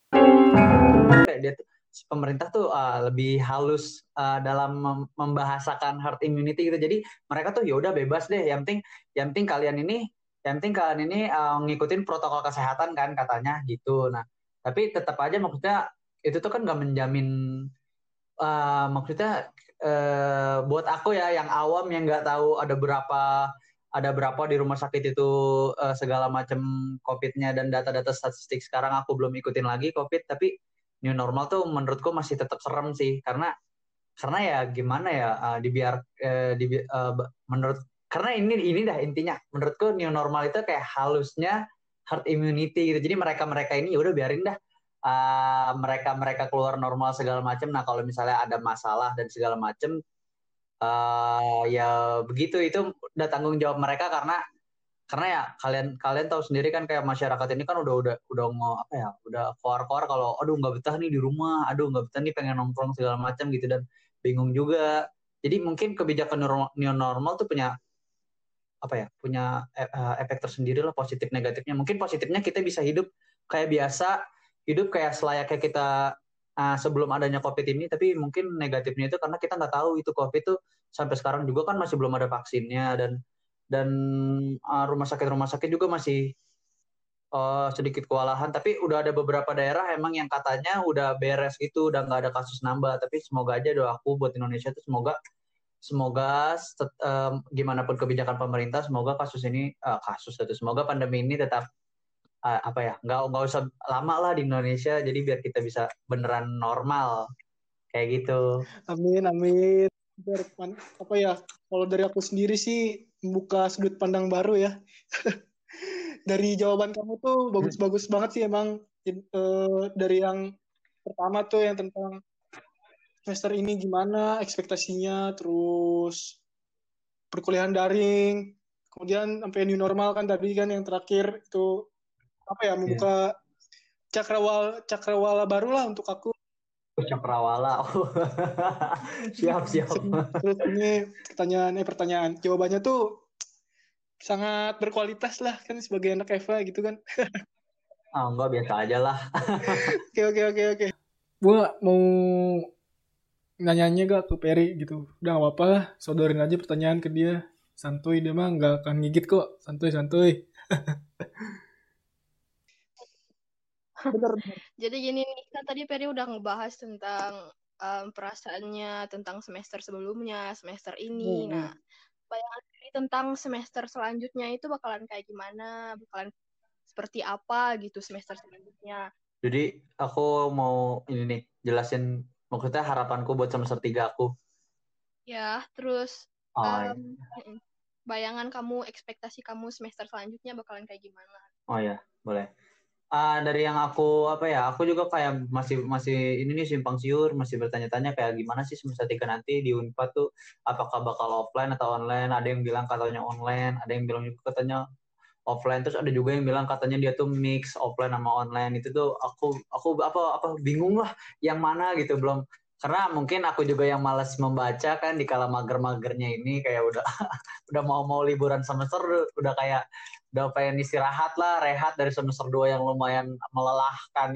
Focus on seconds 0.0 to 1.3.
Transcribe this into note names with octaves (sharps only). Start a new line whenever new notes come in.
C4 C#4 G4 A4 C5 C#5
F#2 B2 G#5 C#7 D#7
D#1 C4 B4
D3 A3
C#3 E4 B4 F6 G#6 A#6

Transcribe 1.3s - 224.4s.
kayak dia tuh pemerintah tuh uh, lebih halus uh, dalam mem membahasakan herd immunity gitu. Jadi mereka tuh ya udah bebas deh. Yang penting yang penting kalian ini yang penting kalian ini uh, ngikutin protokol kesehatan kan katanya gitu. Nah tapi tetap aja maksudnya itu tuh kan nggak menjamin uh, maksudnya uh, buat aku ya yang awam yang nggak tahu ada berapa ada berapa di rumah sakit itu uh, segala macam COVID-nya dan data-data statistik sekarang aku belum ikutin lagi COVID tapi new normal tuh menurutku masih tetap serem sih. Karena karena ya gimana ya uh, dibiar uh, di, uh, menurut karena ini ini dah intinya. Menurutku new normal itu kayak halusnya herd immunity gitu. Jadi mereka mereka ini ya udah biarin dah uh, mereka mereka keluar normal segala macam. Nah kalau misalnya ada masalah dan segala macam, uh, ya begitu itu udah tanggung jawab mereka karena karena ya kalian kalian tahu sendiri kan kayak masyarakat ini kan udah udah udah mau apa ya udah keluar keluar kalau aduh nggak betah nih di rumah aduh nggak betah nih pengen nongkrong segala macam gitu dan bingung juga. Jadi mungkin kebijakan new normal tuh punya apa ya punya uh, efek tersendiri lah positif negatifnya. Mungkin positifnya kita bisa hidup kayak biasa hidup kayak selayaknya kita uh, sebelum adanya COVID ini, tapi mungkin negatifnya itu karena kita nggak tahu itu COVID itu sampai sekarang juga kan masih belum ada vaksinnya dan dan uh, rumah sakit rumah sakit juga masih uh, sedikit kewalahan. Tapi udah ada beberapa daerah emang yang katanya udah beres gitu, udah nggak ada kasus nambah. Tapi semoga aja doaku buat Indonesia itu semoga semoga um, gimana pun kebijakan pemerintah, semoga kasus ini uh, kasus itu semoga pandemi ini tetap apa ya nggak nggak usah lama lah di Indonesia jadi biar kita bisa beneran normal. Kayak gitu. Amin amin. Biar apa ya kalau dari aku sendiri sih membuka sudut pandang baru ya. Dari jawaban kamu tuh bagus-bagus banget sih emang. Eh, dari yang pertama tuh yang tentang semester ini gimana ekspektasinya, terus perkuliahan daring, kemudian sampai new normal kan tadi kan yang terakhir itu apa ya membuka cakrawala cakrawala baru lah untuk aku. Cakrawala. siap, siap. Terus ini pertanyaan eh pertanyaan jawabannya tuh sangat berkualitas lah kan sebagai anak Eva gitu kan. Ah, enggak biasa aja lah. Oke, oke, oke, oke. Gue mau nanyanya gak ke Peri gitu. Udah gak apa-apa lah, sodorin aja pertanyaan ke dia. Santuy dia mah gak akan gigit kok. Santuy, santuy. bener, Jadi gini nih, kan tadi Peri udah ngebahas tentang um, perasaannya tentang semester sebelumnya, semester ini. Hmm. Nah, bayangan tentang semester selanjutnya itu bakalan kayak gimana, bakalan seperti apa gitu semester selanjutnya. Jadi aku mau ini nih jelasin maksudnya harapanku buat semester tiga aku. Ya, terus oh, um, iya. bayangan kamu, ekspektasi kamu semester selanjutnya bakalan kayak gimana? Oh ya, boleh. Uh, dari yang aku apa ya, aku juga kayak masih masih ini nih simpang siur, masih bertanya-tanya kayak gimana sih semester tiga nanti di Unpad tuh apakah bakal offline atau online? Ada yang bilang katanya online, ada yang bilang juga katanya offline. Terus ada juga yang bilang katanya dia tuh mix offline sama online. Itu tuh aku aku apa apa bingung lah yang mana gitu belum. Karena mungkin aku juga yang malas membaca kan di kala mager-magernya ini kayak udah udah mau mau liburan semester udah kayak udah pengen istirahat lah rehat dari semester dua yang lumayan melelahkan